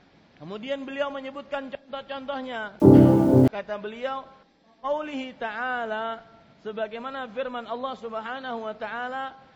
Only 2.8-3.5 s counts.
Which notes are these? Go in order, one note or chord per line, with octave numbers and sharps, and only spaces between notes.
D2 C3 E3 G3 D4
C3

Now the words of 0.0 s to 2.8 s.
Kemudian beliau menyebutkan contoh-contohnya.